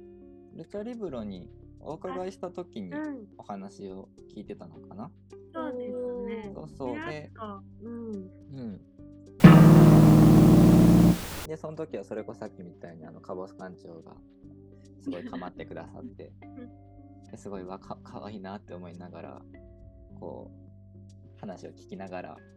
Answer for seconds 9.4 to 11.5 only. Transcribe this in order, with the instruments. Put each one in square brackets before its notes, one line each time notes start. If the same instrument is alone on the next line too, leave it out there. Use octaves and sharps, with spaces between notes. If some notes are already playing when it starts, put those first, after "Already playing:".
[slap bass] A#1 D#3 F3 G#3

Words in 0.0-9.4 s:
ルチャリブロにお伺いした時にうん、お話を聞いてたのかな？そうですね。そうそうで、とうん、うん。